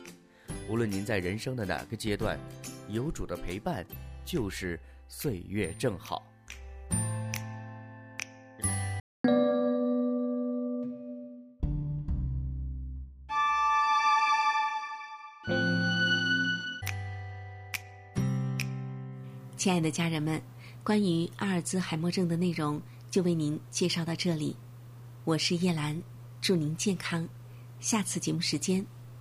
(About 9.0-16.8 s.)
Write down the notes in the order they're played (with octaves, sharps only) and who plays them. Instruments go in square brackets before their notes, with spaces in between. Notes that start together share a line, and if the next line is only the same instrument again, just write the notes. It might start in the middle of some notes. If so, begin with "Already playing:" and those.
[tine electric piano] B3 D5
[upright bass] D3
C2
[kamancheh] A5 D6
[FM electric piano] A2 F3 C4 [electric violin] F#6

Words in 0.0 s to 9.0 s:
无论您在人生的哪个阶段，有主的陪伴就是岁月正好。